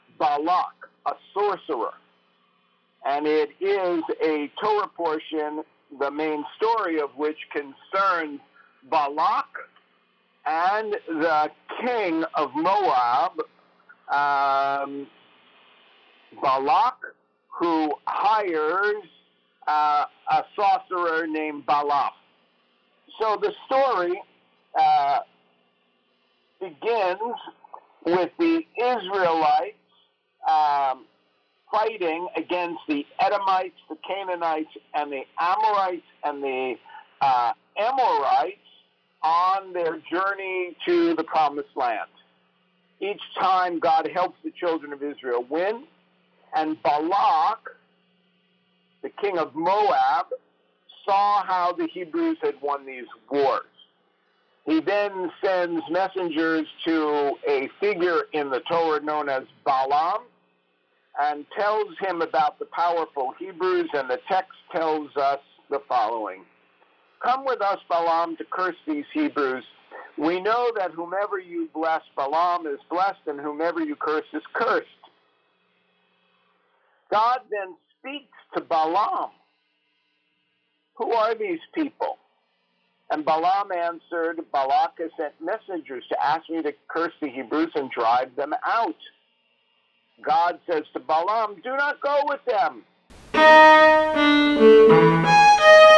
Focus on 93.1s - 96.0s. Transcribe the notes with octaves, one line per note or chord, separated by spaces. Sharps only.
D#4
D4
A3
E3
G#5
D#5